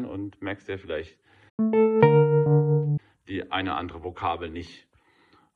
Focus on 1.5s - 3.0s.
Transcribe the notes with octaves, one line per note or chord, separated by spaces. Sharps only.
A3
A4
D3 A#4
D3